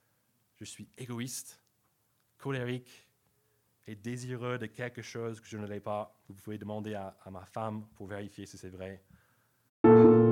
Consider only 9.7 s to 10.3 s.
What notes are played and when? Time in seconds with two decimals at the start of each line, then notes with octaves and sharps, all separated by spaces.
9.84 A#2 A4
10.04 A#2